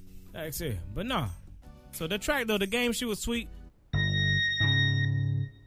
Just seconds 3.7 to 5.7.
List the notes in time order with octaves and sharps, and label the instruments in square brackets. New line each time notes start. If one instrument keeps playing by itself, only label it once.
[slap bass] G1 [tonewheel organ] A#6
[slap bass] G#2 C#3